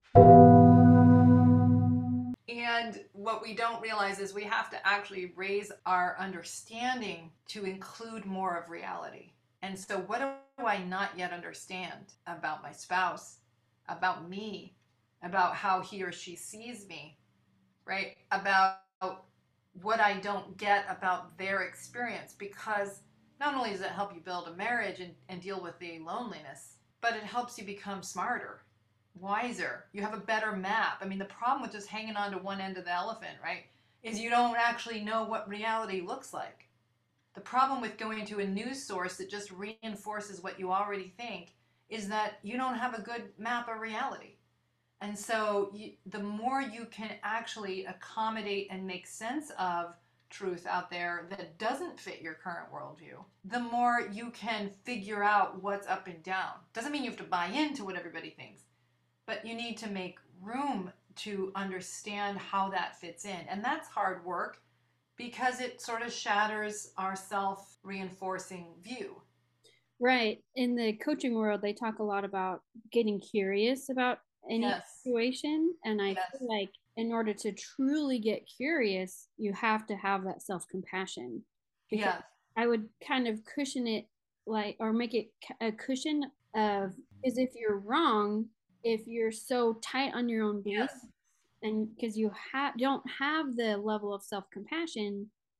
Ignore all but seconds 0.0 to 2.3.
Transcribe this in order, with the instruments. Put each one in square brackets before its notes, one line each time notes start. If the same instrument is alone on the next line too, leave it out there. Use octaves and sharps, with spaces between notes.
[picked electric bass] G#2 B2 E3 [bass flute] B3 [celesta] G4 B4 F5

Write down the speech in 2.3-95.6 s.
And what we don't realize is we have to actually raise our understanding to include more of reality. And so what do i not yet understand about my spouse about me about how he or she sees me right? About what I don't get about their experience because not only does it help you build a marriage and, and deal with the loneliness, but it helps you become smarter, wiser. You have a better map. I mean, the problem with just hanging on to one end of the elephant, right, is you don't actually know what reality looks like. The problem with going to a news source that just reinforces what you already think is that you don't have a good map of reality. And so you, the more you can actually accommodate and make sense of truth out there that doesn't fit your current worldview, the more you can figure out what's up and down. Doesn't mean you have to buy into what everybody thinks, but you need to make room to understand how that fits in. And that's hard work because it sort of shatters our self reinforcing view. Right. In the coaching world, they talk a lot about getting curious about any yes. situation. And I yes. feel like in order to truly get curious, you have to have that self compassion. Yes. I would kind of cushion it like, or make it a cushion of, is if you're wrong, if you're so tight on your own beliefs, yes. and because you have don't have the level of self compassion,